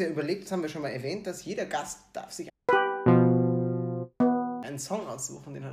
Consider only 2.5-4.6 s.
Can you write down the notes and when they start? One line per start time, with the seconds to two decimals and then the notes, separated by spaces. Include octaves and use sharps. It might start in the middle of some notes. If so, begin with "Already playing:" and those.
2.69 G4 B4
3.06 B2 F3
4.20 B3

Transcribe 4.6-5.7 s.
einen Song aussuchen. Den hat